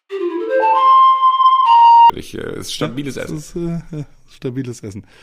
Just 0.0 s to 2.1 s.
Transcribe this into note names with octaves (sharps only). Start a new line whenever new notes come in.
G4
F4
E4
A4
C5
A5
C6
A#5